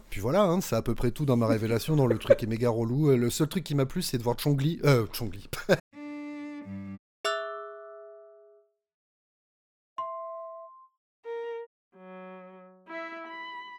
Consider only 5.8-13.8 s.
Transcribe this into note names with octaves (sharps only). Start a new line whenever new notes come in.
D4
G2 G3
G#4 E5 D6 E6 F#6
E5 C6
A#4
F#3
E4 E5
B5